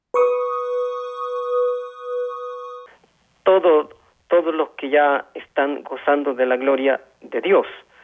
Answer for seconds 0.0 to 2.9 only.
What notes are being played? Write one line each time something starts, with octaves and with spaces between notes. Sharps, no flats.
B4 C#6 D#6